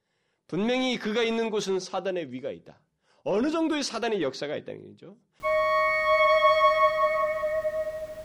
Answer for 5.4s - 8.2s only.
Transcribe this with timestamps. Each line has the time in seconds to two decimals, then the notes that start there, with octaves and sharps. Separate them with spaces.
5.44 D#5 C#6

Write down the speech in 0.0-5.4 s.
분명히 그가 있는 곳은 사단의 위가 있다. 어느 정도의 사단의 역사가 있다는 얘기죠.